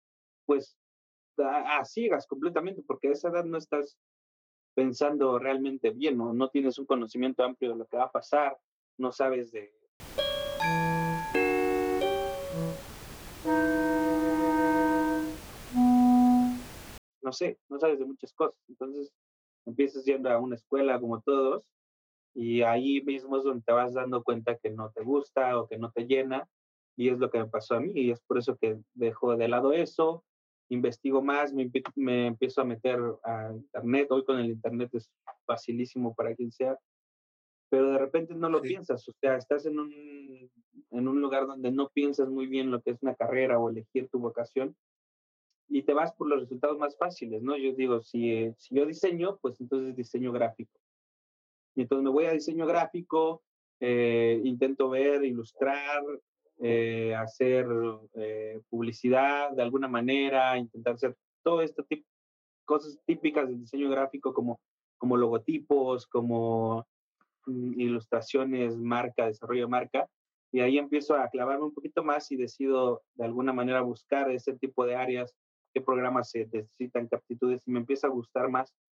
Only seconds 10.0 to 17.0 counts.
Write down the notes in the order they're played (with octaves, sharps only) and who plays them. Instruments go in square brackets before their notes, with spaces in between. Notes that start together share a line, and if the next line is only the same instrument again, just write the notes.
[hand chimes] C#5 D5
[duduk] E3 [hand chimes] A5 G#6 D7
[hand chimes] D4 A#4 [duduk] F#4
[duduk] G4 [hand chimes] C#5
[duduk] E3
[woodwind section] E3 D#4
[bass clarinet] B3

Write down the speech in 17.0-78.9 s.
no sé, no sabes de muchas cosas. Entonces empiezas yendo a una escuela como todos y ahí mismo es donde te vas dando cuenta que no te gusta o que no te llena y es lo que me pasó a mí y es por eso que dejo de lado eso, investigo más, me, me empiezo a meter a internet, hoy con el internet es facilísimo para quien sea, pero de repente no lo sí. piensas, o sea, estás en un, en un lugar donde no piensas muy bien lo que es una carrera o elegir tu vocación y te vas por los resultados más fáciles, ¿no? Yo digo, si, si yo diseño, pues entonces diseño gráfico. Y entonces me voy a diseño gráfico, eh, intento ver, ilustrar, eh, hacer eh, publicidad de alguna manera, intentar hacer todo este tipo cosas típicas del diseño gráfico como, como logotipos, como ilustraciones, marca, desarrollo de marca, y ahí empiezo a clavarme un poquito más y decido de alguna manera buscar ese tipo de áreas, qué programas se necesitan, qué aptitudes, y me empieza a gustar más,